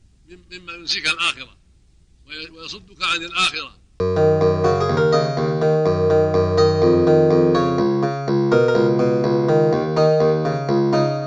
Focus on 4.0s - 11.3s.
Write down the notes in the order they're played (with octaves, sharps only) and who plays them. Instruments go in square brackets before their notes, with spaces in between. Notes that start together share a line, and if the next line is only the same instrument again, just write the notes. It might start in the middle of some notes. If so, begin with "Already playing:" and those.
Already playing: [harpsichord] F#2
D#3
F#2
C#3 F#4
G#4
D#2
A#4
C#3 D#5
D#2
D#3
F#2
D#3
F#2
D#3 D#5
F2
D#3
F2
C#3 C#5
C#2
C#3
C#2
B2 A#4
A#4
C#2
B2
C#2
D#3
D#2
D#3 D#4
D#2
C#3
C#2
C#3 D#4